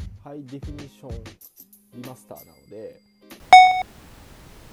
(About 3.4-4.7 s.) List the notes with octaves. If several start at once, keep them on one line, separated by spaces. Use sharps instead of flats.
F#5